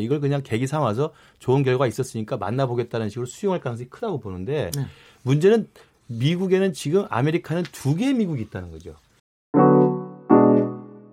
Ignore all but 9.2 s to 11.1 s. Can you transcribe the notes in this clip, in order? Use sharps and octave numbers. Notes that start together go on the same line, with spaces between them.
D3 F#3 B3 F#4
B2 G#3 D4 F#4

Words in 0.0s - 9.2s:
이걸 그냥 계기 삼아서 좋은 결과 있었으니까 만나보겠다는 식으로 수용할 가능성이 크다고 보는데 네. 문제는 미국에는 지금 아메리카는 두 개의 미국이 있다는 거죠.